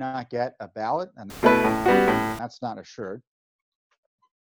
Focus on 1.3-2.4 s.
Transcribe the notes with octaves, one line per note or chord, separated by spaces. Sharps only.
B2 A3 E4 B4
A2
G3 B3 F#4
A2